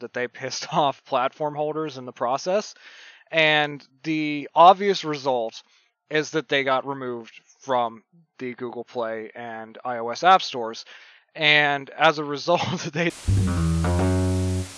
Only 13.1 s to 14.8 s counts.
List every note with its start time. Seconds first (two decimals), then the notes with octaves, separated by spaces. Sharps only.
13.28 G2
13.37 F#2
13.47 F2
13.57 E2
13.84 F2
13.99 F#2